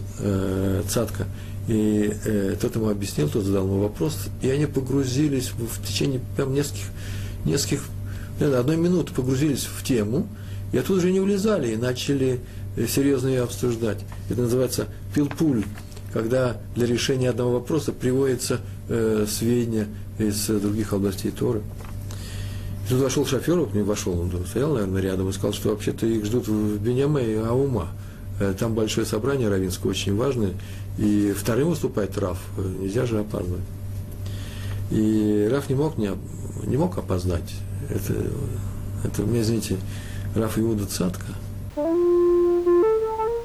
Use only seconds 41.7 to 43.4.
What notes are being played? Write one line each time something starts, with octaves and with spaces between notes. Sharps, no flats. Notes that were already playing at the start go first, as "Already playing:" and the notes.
D4
E4
F4
F4
A4
A4
A4
A#4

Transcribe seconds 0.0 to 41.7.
э, цатка. И э, тот ему объяснил, тот задал ему вопрос, и они погрузились в, в течение прям нескольких, нескольких, наверное, одной минуты погрузились в тему, и оттуда же не улезали, и начали э, серьезно ее обсуждать. Это называется пилпуль, когда для решения одного вопроса приводятся э, сведения из других областей Торы. И тут вошел шофер, к нему вошел, он стоял, наверное, рядом и сказал, что вообще-то их ждут в Беньяме и Аума. Э, там большое собрание равинское, очень важное, и вторым выступает Раф, э, нельзя же опаздывать. И Раф не мог, не, не мог опоздать. Это, это, мне извините, Раф Иуда Цатка,